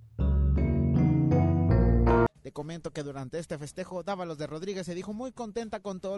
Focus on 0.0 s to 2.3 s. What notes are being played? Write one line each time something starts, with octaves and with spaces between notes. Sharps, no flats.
C#2 C#3 F#3
E2 C#3 F#3 A#3 E4
C#3 E3 B3 D#4
F#2 E3 B3 E4
A#1 A#2 A#3
A#2 A#3 E4 A#4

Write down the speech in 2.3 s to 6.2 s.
Te comento que durante este festejo, Dávalos de Rodríguez se dijo muy contenta con todos